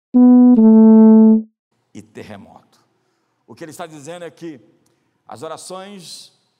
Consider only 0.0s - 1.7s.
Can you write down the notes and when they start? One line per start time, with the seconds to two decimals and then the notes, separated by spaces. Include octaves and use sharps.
0.15 B3
0.57 A3